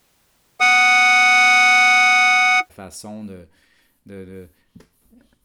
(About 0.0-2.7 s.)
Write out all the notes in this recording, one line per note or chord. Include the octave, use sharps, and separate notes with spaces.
F#5 D#6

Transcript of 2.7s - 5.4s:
façon de, de,